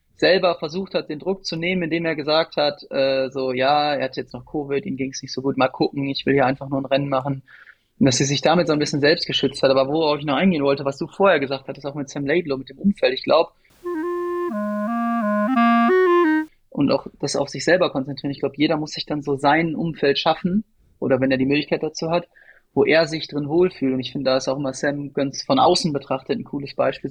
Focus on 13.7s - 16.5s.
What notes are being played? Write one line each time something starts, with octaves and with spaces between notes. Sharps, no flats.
F4
D#4
F4
A#3
G#3
A#3
G#3
C4
A#3
F#4
F4
D#4